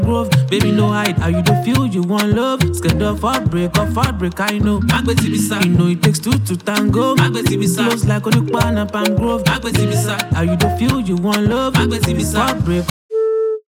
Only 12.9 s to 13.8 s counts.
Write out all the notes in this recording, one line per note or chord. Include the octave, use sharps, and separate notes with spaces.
A4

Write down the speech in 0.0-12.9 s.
Grove. Baby, no hide. How you don't feel you want love? Scared of heartbreak, of heartbreak, I know. You know it takes two to tango. Magbeti bisa. Close like Onipan and Grove. How you don't feel you want love? Heartbreak,